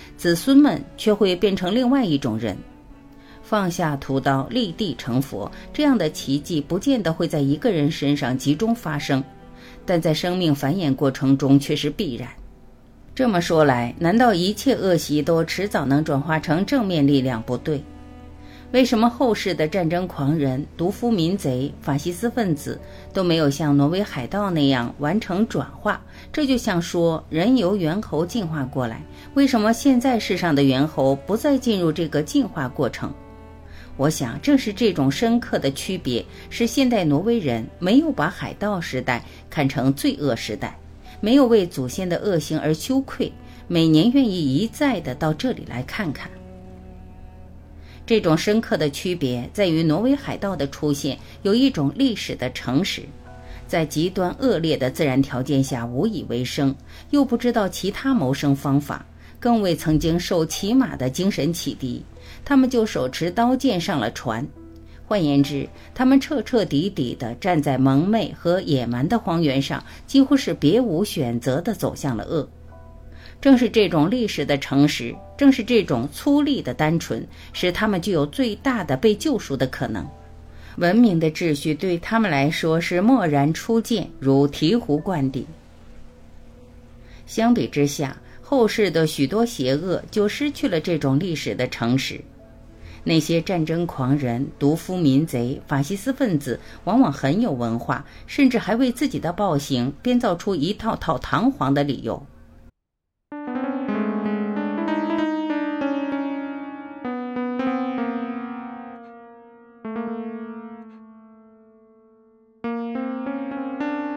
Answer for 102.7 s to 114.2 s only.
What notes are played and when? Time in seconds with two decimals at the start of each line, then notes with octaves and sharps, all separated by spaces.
103.32 D4
103.47 B3
103.55 C4
103.64 C#4
103.88 G#3
103.95 A3
104.26 G#3
104.56 D4
104.78 E4
104.88 D#4
105.10 E4
105.18 D#4
105.50 D4
105.81 C#4
106.12 C#4
107.05 B3
107.36 B3
107.59 C4
107.67 B3
107.98 A#3
109.85 A3
109.96 A#3
110.07 A3
112.64 A#3
112.95 C4
113.26 C#4
113.51 C#4
113.57 C4
113.80 D4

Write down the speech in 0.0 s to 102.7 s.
子孙们却会变成另外一种人，放下屠刀立地成佛。这样的奇迹不见得会在一个人身上集中发生，但在生命繁衍过程中却是必然。这么说来，难道一切恶习都迟早能转化成正面力量？不对。为什么后世的战争狂人、毒夫民贼、法西斯分子都没有像挪威海盗那样完成转化？这就像说人由猿猴进化过来，为什么现在世上的猿猴不再进入这个进化过程？我想，正是这种深刻的区别，使现代挪威人没有把海盗时代看成罪恶时代，没有为祖先的恶行而羞愧，每年愿意一再的到这里来看看。这种深刻的区别在于，挪威海盗的出现有一种历史的诚实，在极端恶劣的自然条件下无以为生，又不知道其他谋生方法，更未曾经受骑马的精神启迪，他们就手持刀剑上了船。换言之，他们彻彻底底地站在蒙昧和野蛮的荒原上，几乎是别无选择地走向了恶。正是这种历史的诚实，正是这种粗粝的单纯，使他们具有最大的被救赎的可能。文明的秩序对他们来说是蓦然初见，如醍醐灌顶。相比之下，后世的许多邪恶就失去了这种历史的诚实。那些战争狂人、毒夫、民贼、法西斯分子，往往很有文化，甚至还为自己的暴行编造出一套套堂皇的理由。